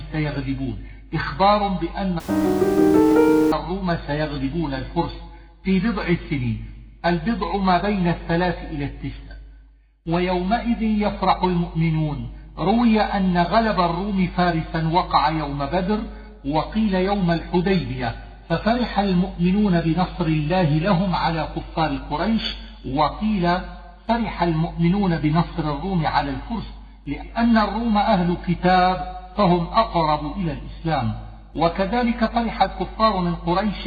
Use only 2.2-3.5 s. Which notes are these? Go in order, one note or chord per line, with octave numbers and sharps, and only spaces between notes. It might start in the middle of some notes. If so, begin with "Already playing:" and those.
G2 D#4
D#3 F#4
D#3 G4
D#3 G4
D#3 A4
D#3
A#4
D#3